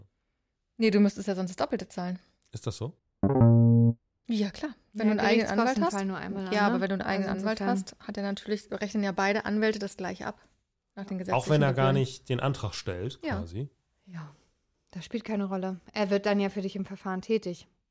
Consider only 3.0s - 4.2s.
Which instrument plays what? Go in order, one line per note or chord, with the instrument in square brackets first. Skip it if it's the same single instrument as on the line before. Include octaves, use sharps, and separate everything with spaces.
[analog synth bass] G2
C#3
C3
A#2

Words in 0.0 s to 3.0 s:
Ne? Nee, du müsstest ja sonst das Doppelte zahlen. Ist das so?